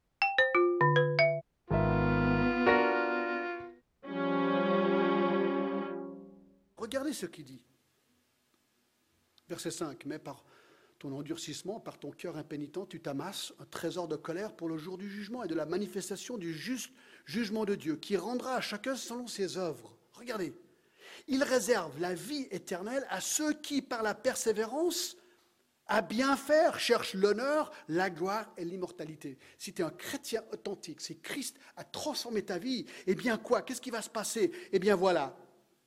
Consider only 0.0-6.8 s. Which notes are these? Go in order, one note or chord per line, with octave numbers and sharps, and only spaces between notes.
G5
C5
F4
D3
B4
E5
G#1 B3 F4 E5
D4 F#4 A#4 A#6
F3 G3 C#4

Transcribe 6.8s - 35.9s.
Regardez ce qu'il dit. Verset 5, mais par ton endurcissement, par ton cœur impénitent, tu t'amasses un trésor de colère pour le jour du jugement et de la manifestation du juste jugement de Dieu, qui rendra à chacun selon ses œuvres. Regardez, il réserve la vie éternelle à ceux qui, par la persévérance, à bien faire cherchent l'honneur, la gloire et l'immortalité. Si tu es un chrétien authentique, si Christ a transformé ta vie, eh bien quoi? Qu'est-ce qui va se passer? Eh bien voilà,